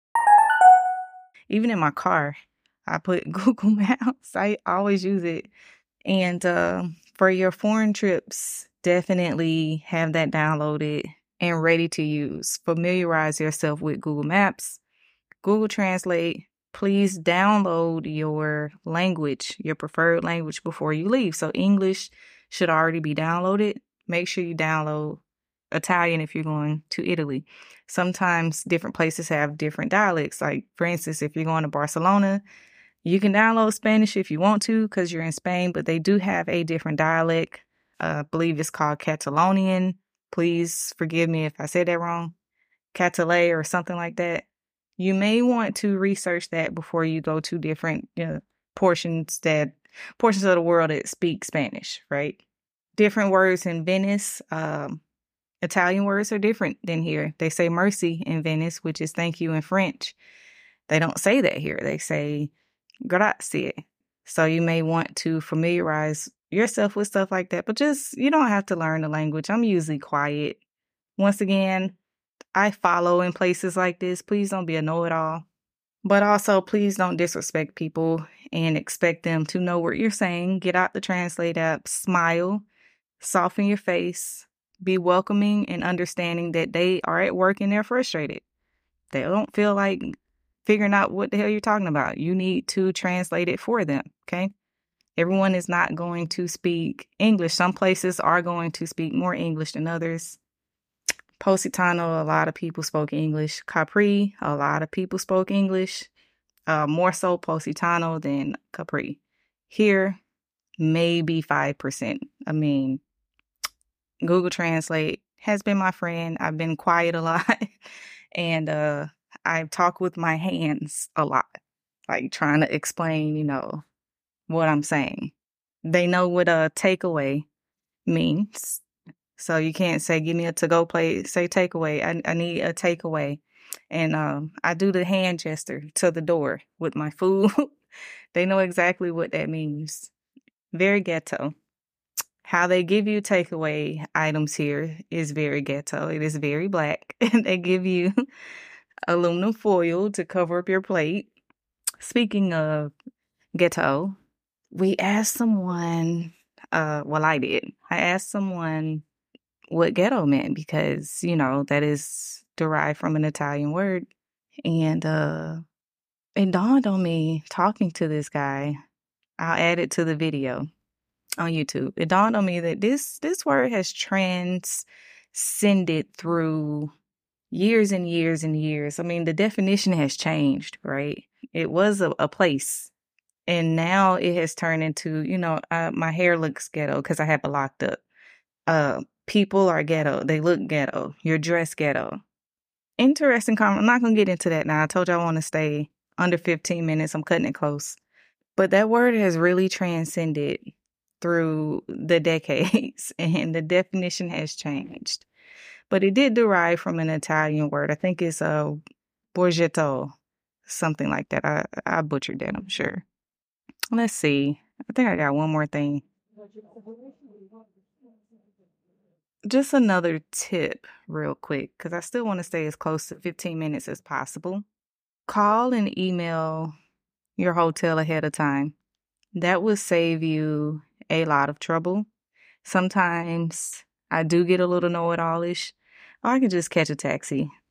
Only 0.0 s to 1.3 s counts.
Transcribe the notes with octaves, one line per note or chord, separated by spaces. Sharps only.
A#5
G#5
A5
F#6
F#5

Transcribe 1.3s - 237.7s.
even in my car, I put Google Maps. I always use it. And uh, for your foreign trips, definitely have that downloaded and ready to use. Familiarize yourself with Google Maps, Google Translate. Please download your language, your preferred language before you leave. So English should already be downloaded. Make sure you download Italian if you're going to Italy. Sometimes different places have different dialects. Like, for instance, if you're going to Barcelona, you can download Spanish if you want to because you're in Spain, but they do have a different dialect uh, I believe it's called Catalonian. Please forgive me if I said that wrong. Catalay or something like that. You may want to research that before you go to different you know, portions that portions of the world that speak Spanish, right? Different words in Venice. Um, Italian words are different than here. They say mercy in Venice, which is thank you in French. They don't say that here. They say grazie. So you may want to familiarize yourself with stuff like that, but just you don't have to learn the language. I'm usually quiet. Once again, I follow in places like this. Please don't be a know it all. But also, please don't disrespect people and expect them to know what you're saying. Get out the translate app, smile, soften your face, be welcoming and understanding that they are at work and they're frustrated. They don't feel like figuring out what the hell you're talking about. You need to translate it for them. Okay. Everyone is not going to speak English. Some places are going to speak more English than others. Positano, a lot of people spoke English. Capri, a lot of people spoke English. Uh, more so Positano than Capri. Here, maybe 5%. I mean, Google Translate has been my friend. I've been quiet a lot and uh I talk with my hands a lot, like trying to explain, you know, what I'm saying. They know what a takeaway means. So you can't say, give me a to go plate, say takeaway. I, I need a takeaway. And um, I do the hand gesture to the door with my food. they know exactly what that means. Very ghetto. How they give you takeaway items here is very ghetto. It is very black. They give you aluminum foil to cover up your plate. Speaking of ghetto, we asked someone, uh, well, I did. I asked someone what ghetto meant because, you know, that is derived from an Italian word. And, uh, it dawned on me talking to this guy. I'll add it to the video on YouTube. It dawned on me that this, this word has transcended through years and years and years. I mean, the definition has changed, right? It was a, a place and now it has turned into, you know, uh, my hair looks ghetto because I have it locked up. Uh, people are ghetto. They look ghetto. You're dressed ghetto. Interesting comment. I'm not to get into that now. I told you I want to stay under 15 minutes. I'm cutting it close. But that word has really transcended through the decades and the definition has changed but it did derive from an Italian word. I think it's uh, a borgetto, something like that. I, I butchered that, I'm sure. Let's see. I think I got one more thing. Just another tip, real quick, because I still want to stay as close to 15 minutes as possible. Call and email your hotel ahead of time. That will save you a lot of trouble. Sometimes I do get a little know it allish, or I can just catch a taxi,